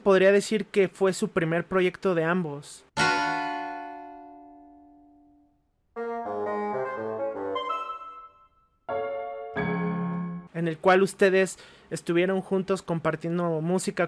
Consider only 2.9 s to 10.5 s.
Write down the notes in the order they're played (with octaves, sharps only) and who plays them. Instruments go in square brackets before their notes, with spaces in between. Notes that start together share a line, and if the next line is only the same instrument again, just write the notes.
[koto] D4 F4 F#4 B4
[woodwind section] A#3
G#2
G#3
C3
C5
A2
C#4
G2
C6
E6
[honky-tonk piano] A4 C#5 F5
[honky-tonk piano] C#2 G#6 C#7 [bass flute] F3